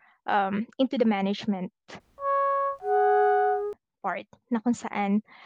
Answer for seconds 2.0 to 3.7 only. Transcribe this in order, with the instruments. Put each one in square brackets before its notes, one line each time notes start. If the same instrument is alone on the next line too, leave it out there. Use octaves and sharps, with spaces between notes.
[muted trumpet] C#5
[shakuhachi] G#4 [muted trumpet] F#5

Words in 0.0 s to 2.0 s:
um, into the management